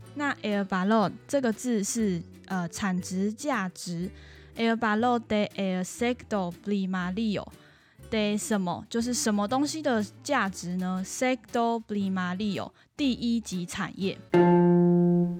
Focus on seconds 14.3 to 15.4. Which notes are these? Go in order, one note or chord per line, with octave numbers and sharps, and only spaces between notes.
F3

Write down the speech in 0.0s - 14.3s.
那 el valor 这个字是呃产值价值，el valor de el sector primario de 什么就是什么东西的价值呢？sector primario 第一级产业。